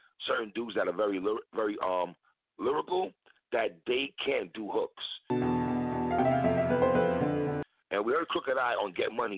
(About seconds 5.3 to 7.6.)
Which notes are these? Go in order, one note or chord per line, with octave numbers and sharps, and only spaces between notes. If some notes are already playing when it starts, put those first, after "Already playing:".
Already playing: B2 D3 A5
E2
E2
E2
F5
C3 G5
E5
F5
F2 E5
E5
F2 B4
C5
F2 B4
D3
D3